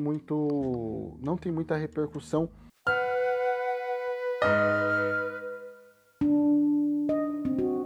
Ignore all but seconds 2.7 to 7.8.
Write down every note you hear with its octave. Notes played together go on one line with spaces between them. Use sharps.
B4 F#5 F6
G#2 D#5 F6
D4
D#5
C4
F#4